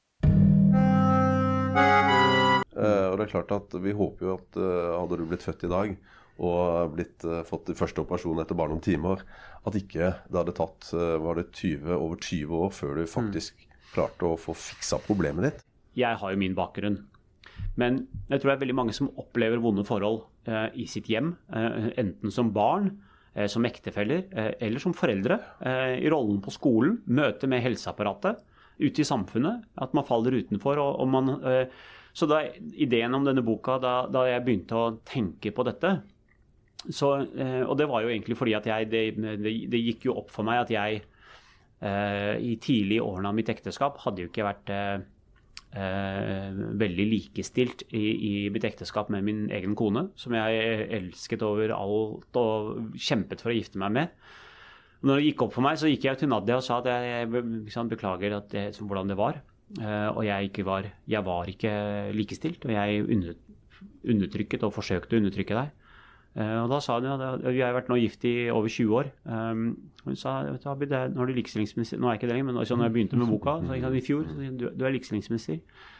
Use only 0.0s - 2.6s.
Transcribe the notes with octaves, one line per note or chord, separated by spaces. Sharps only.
G2 D#3
C4
C#4 G#4 F#5
C3 B5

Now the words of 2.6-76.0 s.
Mm. og det er klart at Vi håper jo at hadde du blitt født i dag og blitt, uh, fått i første operasjon etter bare noen timer, at ikke det hadde tatt uh, var det 20, over 20 år før du faktisk klarte å få fiksa problemet ditt. jeg har jo min bakgrunn. Men jeg tror det er veldig mange som opplever vonde forhold eh, i sitt hjem, eh, enten som barn eh, som ektefeller eh, eller som foreldre, eh, i rollen på skolen, møte med helseapparatet, ute i samfunnet, at man faller utenfor. og, og man... Eh, så da ideen om denne boka, da, da jeg begynte å tenke på dette så, eh, Og det var jo egentlig fordi at jeg Det, det, gikk jo opp for meg at jeg eh, i tidlige årene av mitt ekteskap hadde jo ikke vært eh, eh, veldig likestilt i, i mitt ekteskap med min egen kone, som jeg elsket over alt og kjempet for å gifte meg med. Når det gikk opp for meg, så gikk jeg til Nadia og sa at jeg, jeg beklager at det, hvordan det var. Uh, og jeg, var, jeg var ikke likestilt, og jeg undertrykket og forsøkte å undertrykke deg. Uh, og da sa hun ja, vi har vært nå gift i over 20 år. Um, hun sa vet du, Abid, nå er du likestillingsminister. Nå er jeg ikke det lenger, men altså, når jeg begynte med boka så, i fjor, så du, du er likestillingsminister.